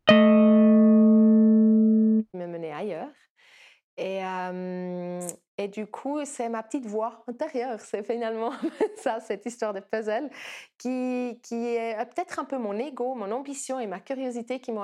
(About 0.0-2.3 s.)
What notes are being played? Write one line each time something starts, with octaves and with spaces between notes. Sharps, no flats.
A3 D#5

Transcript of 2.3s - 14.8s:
me menait ailleurs. Et, euh, et du coup, c'est ma petite voix intérieure, c'est finalement ça, cette histoire de puzzle, qui, qui est peut-être un peu mon ego, mon ambition et ma curiosité qui m'ont